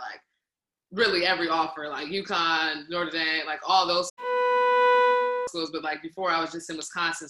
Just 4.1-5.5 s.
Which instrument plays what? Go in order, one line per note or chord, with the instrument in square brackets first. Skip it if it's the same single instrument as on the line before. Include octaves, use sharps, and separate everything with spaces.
[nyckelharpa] B4